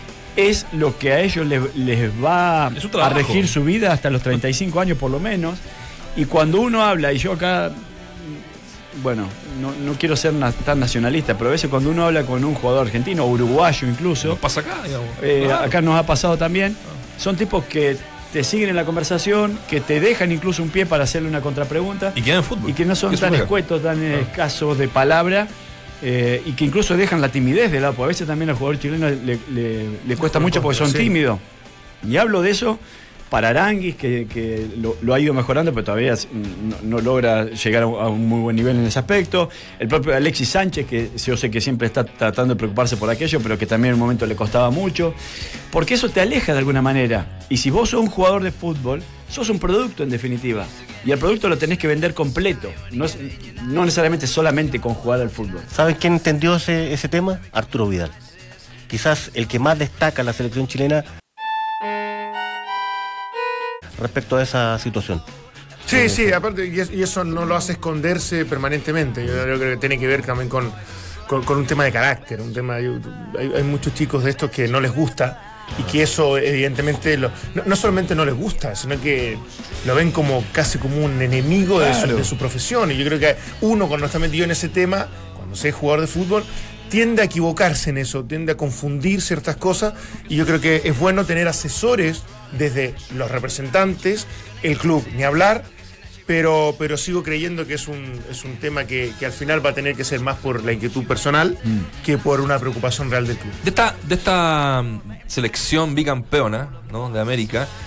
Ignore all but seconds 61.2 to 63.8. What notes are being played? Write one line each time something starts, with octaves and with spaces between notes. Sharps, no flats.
A5
G#3 A5
F#5 A#5
G5 B5
A#4 B4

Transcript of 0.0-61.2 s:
es lo que a ellos les, les va a regir su vida hasta los 35 años por lo menos. Y cuando uno habla, y yo acá, mm, bueno, no, no quiero ser na- tan nacionalista, pero a veces cuando uno habla con un jugador argentino uruguayo incluso, Nos pasa acá, digamos. eh, Claro. acá nos ha pasado también. Son tipos que te siguen en la conversación, que te dejan incluso un pie para hacerle una contrapregunta Y quedan en fútbol. y que no son tan escuetos, tan escasos de palabra. Eh, y que incluso dejan la timidez de lado, porque a veces también al jugador chileno le, le- le cuesta mucho porque son tímidos. Y hablo de eso para Aranguis, que, lo, ha ido mejorando, pero todavía no, logra llegar a un, muy buen nivel en ese aspecto. El propio Alexis Sánchez, que yo sé que siempre está tratando de preocuparse por aquello, pero que también en un momento le costaba mucho. Porque eso te aleja de alguna manera. Y si vos sos un jugador de fútbol, sos un producto en definitiva. Y el producto lo tenés que vender completo. No, es- no necesariamente solamente con jugar al fútbol. ¿Saben quién entendió ese, ese tema? Arturo Vidal. Quizás el que más destaca la selección chilena